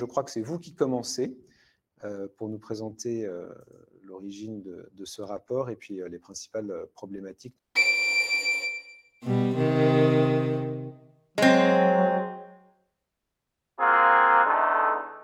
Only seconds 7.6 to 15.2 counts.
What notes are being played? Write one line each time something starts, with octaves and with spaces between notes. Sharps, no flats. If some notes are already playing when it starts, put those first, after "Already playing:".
D7
B2 G3
C3 D#3
F#3 G#3 C4
A#3 C4 F4 F#4 G#4
E2 D3 A3 D#4